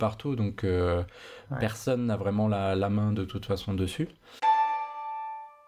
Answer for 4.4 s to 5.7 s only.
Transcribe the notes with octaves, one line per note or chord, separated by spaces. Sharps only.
D5 A5